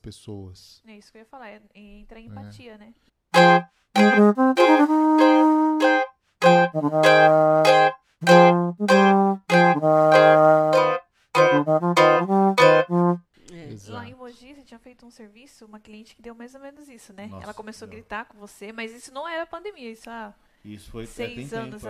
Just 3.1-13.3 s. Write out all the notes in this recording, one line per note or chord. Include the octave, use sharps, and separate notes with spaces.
F3 G#4 C5 G5
G#3 G#4 C5 G5
B3
G#3
C4
F4 G#4 C5 G5
D#4
D4
D#4
G#4 C5 G5
G#4 C5 G5
F3 G#4 C5 G5
D#3
D3
D#3
G#4 C5 G5
G#4 C5 G5
D#3
F3 G#4 C5 G5
G#3
G3 G#4 C5 G5
F3 G#4 C5 G5
D3
D#3
G#4 C5 G5
B3 F4 C5
D#3 B3 F4 C5
D3
D#3
F3
D#3 B3 F4 C5
F3
G3
D#3 B3 F4 C5
F3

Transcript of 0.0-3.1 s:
pessoas. É isso que eu ia falar, é entrar em empatia, né?